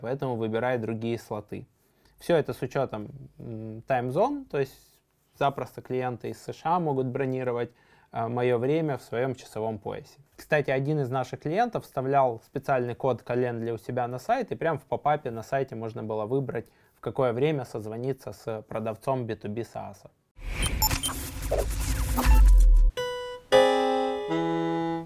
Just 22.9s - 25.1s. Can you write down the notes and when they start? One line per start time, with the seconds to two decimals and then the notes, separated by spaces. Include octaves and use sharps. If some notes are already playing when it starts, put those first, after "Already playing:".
22.97 B4
23.52 C4 G#4 C5 D5 D#5 B5
24.30 E3